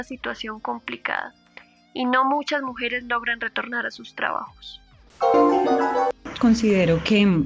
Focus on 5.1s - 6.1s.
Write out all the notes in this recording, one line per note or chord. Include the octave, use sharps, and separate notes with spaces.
A#4 C5 F5 G5 C#6 E6
D4 F4 A#4 D5 F5 C6
F4 F#4 G5 A5
C4 C#4 A#4 D5 D#5 F#5
G#5 A5 B5 E6 F#6 G#6
B4 D5 G5 A5 C#6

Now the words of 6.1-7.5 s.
Considero que